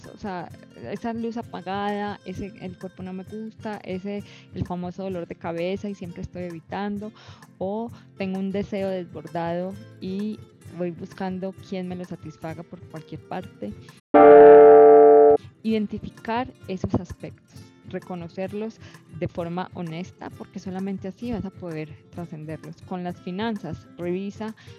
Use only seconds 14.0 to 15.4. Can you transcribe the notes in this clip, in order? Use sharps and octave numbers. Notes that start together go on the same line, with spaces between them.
D4 A4 D5 F5 G5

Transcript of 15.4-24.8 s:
Identificar esos aspectos reconocerlos de forma honesta, porque solamente así vas a poder trascenderlos. Con las finanzas, revisa